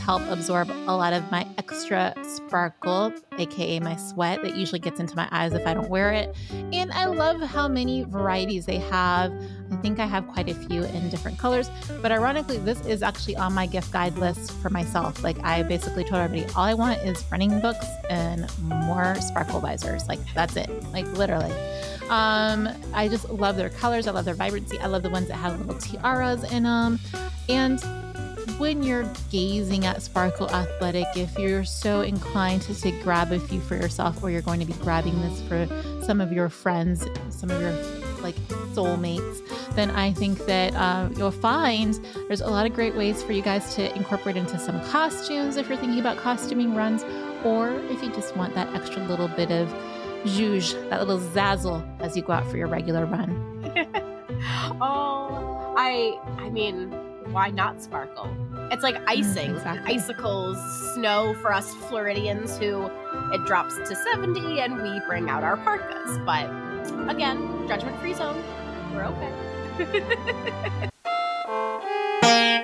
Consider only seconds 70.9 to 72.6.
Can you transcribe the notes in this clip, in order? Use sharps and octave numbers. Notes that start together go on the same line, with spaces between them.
F5 E6
A3 C5
G4 G#4
A#3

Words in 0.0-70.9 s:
help absorb a lot of my extra sparkle, aka my sweat that usually gets into my eyes if I don't wear it. And I love how many varieties they have. I think I have quite a few in different colors, but ironically, this is actually on my gift guide list for myself. Like, I basically told everybody all I want is running books and more sparkle visors. Like, that's it. Like, literally. Um, I just love their colors. I love their vibrancy. I love the ones that have little tiaras in them. And when you're gazing at Sparkle Athletic, if you're so inclined to, to grab a few for yourself, or you're going to be grabbing this for some of your friends, some of your like soulmates, then I think that uh, you'll find there's a lot of great ways for you guys to incorporate into some costumes if you're thinking about costuming runs, or if you just want that extra little bit of zhuzh, that little zazzle as you go out for your regular run. oh, I I mean, why not sparkle? It's like mm, icing, mm, exactly. icicles, snow for us Floridians who it drops to 70 and we bring out our parkas. But again, judgment free zone. We're okay.